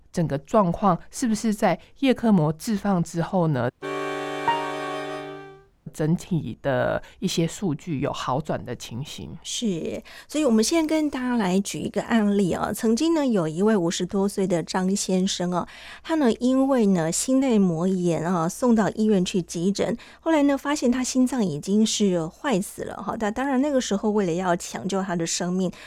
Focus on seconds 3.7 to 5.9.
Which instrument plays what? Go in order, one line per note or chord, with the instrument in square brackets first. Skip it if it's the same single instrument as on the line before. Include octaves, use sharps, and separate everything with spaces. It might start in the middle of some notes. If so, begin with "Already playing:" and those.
[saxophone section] D3 G4 [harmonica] F#4 C#5 D#5
[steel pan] A#5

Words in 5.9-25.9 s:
整体的一些数据有好转的情形。是，所以我们先跟大家来举一个案例啊。曾经呢，有一位五十多岁的张先生啊，他呢因为呢心内膜炎啊，送到医院去急诊，后来呢发现他心脏已经是坏死了哈。但当然那个时候为了要抢救他的生命，